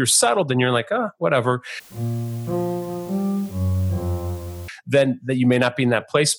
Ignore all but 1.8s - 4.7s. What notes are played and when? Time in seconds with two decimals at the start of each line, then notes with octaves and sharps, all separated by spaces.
1.92 A#2
2.47 F3
3.06 G3
3.51 F#2
3.90 F2